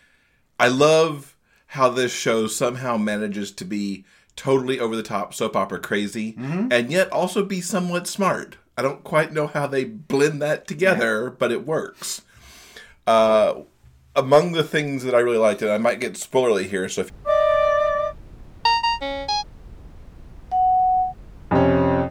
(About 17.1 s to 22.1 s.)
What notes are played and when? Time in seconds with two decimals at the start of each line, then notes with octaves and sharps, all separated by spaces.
17.25 D5 D#5 D6
18.65 A#5
18.83 A#5
19.01 C#4
19.29 G#5
20.52 F#5
21.51 F2 C3 C#4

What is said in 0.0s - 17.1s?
I love how this show somehow manages to be totally over the top soap opera crazy, and yet also be somewhat smart. I don't quite know how they blend that together, but it works. Uh, among the things that I really liked, and I might get spoilerly here, so if